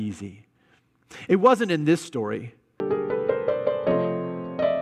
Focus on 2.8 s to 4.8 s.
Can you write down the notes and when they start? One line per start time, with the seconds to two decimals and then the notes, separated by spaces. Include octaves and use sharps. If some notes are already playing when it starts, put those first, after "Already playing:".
Already playing: D3 G3 A#3 D4 G4 A4 A#4
2.91 G#4 A#4
3.10 A4 B4
3.29 A#4 C5
3.48 C5 D5
3.67 C5 D5
3.87 C3 F3 A3 C4 C#5 D#5
4.59 D#5
4.62 D5 E5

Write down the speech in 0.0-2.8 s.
easy. It wasn't in this story.